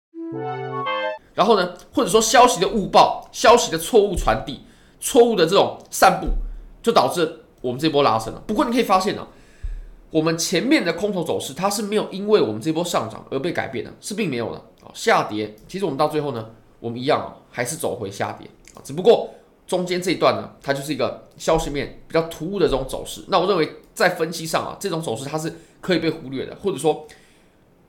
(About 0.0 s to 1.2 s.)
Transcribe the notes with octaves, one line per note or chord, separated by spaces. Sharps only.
E4
C3 A4 F#5
G4
C#6
G#2 D#4 C5 A5
D#5